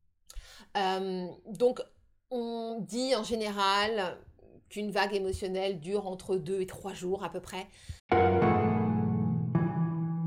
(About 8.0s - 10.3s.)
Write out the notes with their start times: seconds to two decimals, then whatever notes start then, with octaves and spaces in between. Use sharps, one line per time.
8.12 F#2 F4 A#4 B4 F#5
8.42 B1 G#2 E3 A3 G#4 F#5
9.55 E3